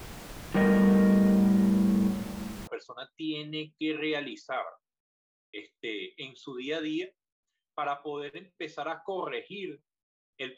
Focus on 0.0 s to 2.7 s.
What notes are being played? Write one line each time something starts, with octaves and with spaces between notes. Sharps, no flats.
A2 G3 B3 A#4 D#5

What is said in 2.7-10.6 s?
persona tiene que realizar este, en su día a día para poder empezar a corregir el